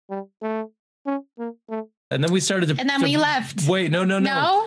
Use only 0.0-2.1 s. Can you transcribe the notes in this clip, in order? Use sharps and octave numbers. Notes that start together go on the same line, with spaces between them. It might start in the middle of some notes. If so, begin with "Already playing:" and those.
G3
A3
C#4
A#3
A3